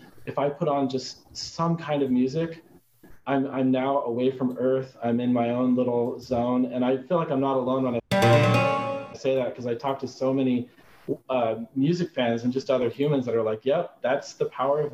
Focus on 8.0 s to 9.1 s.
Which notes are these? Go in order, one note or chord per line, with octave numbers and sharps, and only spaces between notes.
G3
A#2
D3
F#3
C#4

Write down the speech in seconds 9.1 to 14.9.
say that because I talk to so many uh, music fans and just other humans that are like, yep, that's the power of